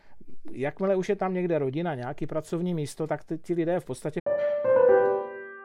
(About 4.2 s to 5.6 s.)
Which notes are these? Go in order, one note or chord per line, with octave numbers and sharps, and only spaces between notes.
D5
C5
B4
G4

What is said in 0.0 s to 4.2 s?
jakmile už je tam někde rodina, nějaký pracovní místo, tak ty, ti lidé v podstatě